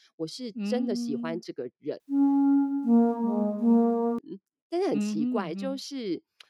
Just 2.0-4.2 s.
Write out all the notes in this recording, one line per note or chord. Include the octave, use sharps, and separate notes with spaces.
C#4
A#3
G#3
A#3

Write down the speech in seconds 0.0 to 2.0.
我是真的喜欢这个人。